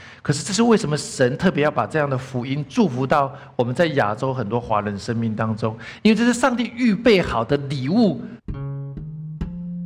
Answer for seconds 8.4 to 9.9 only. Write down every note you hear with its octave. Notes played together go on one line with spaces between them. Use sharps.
D#3
C#3
D#3
F3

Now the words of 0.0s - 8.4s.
可是，这是为什么神特别要把这样的福音祝福到我们在亚洲很多华人生命当中？因为这是上帝预备好的礼物，